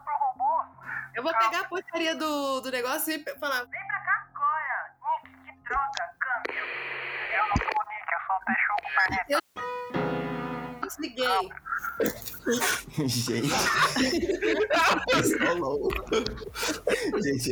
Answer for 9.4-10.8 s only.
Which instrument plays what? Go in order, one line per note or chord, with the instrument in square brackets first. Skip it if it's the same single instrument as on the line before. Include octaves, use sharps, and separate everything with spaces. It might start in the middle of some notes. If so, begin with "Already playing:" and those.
[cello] B4 [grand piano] D#6 A#6
[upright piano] C2 C#3 [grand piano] E3 C4 [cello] B3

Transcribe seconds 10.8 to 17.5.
o desliguei. Gente. Rolou. Gente,